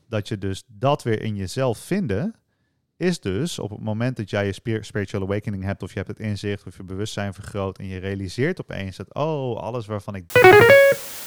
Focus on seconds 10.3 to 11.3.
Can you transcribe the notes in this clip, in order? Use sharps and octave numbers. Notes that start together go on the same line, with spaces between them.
B4
F#4
G#4
A#4
C#5